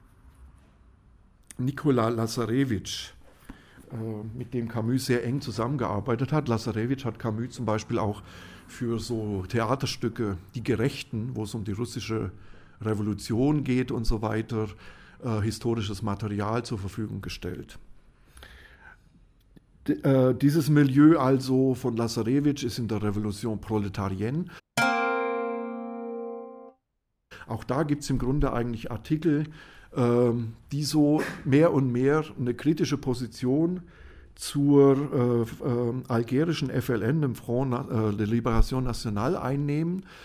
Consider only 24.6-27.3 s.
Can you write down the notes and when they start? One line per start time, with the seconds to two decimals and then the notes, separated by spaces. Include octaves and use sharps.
24.77 A#3 C4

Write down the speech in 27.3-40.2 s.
Auch da gibt es im Grunde eigentlich Artikel, äh, die so mehr und mehr eine kritische Position zur äh, äh, algerischen FLN, dem Front äh, de Libération Nationale, einnehmen,